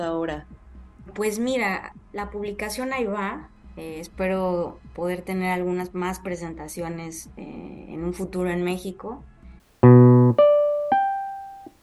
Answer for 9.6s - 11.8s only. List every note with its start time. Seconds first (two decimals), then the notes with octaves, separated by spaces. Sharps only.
9.83 B2
10.39 D5
10.92 G5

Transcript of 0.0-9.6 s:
ahora. Pues mira, la publicación ahí va, eh, espero poder tener algunas más presentaciones eh, en un futuro en México.